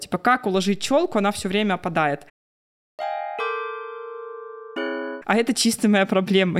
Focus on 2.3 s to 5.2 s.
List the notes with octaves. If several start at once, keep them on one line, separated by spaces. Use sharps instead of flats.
D#5 F5 G5 G#5
A4 A#4 C6 D6 G6
C4 E4 G#4 C#5 F#6